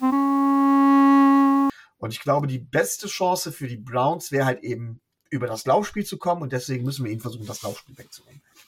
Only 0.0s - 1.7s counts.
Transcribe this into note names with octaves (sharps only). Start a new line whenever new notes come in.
C4
C#4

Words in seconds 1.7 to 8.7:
Und ich glaube, die beste Chance für die Browns wäre halt eben über das Laufspiel zu kommen und deswegen müssen wir ihnen versuchen, das Laufspiel wegzunehmen.